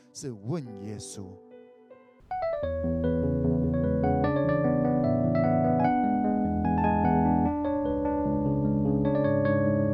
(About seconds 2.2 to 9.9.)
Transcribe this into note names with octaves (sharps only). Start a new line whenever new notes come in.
F#5
E5
D5
E2 C#5
E2
E2 B4
C#3
E2
E2
C#5
G#3 B4
C#3 F#5
D4 D5
C#5
E3 D5
B3
B3
A2 E5
E3
E5
B3 F#5
B3
G#5
D4 F#5
G#3
G#3
E2
E2 G#5
A5
G#3 G#5
E2 F#5
D4
D4
D4 C#5
C#2 B4
D4
C#2
C#3
G#3
C#3
D4 C#5
D5
G#2 C#5
G#2 C#5
G#2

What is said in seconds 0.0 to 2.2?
是问耶稣。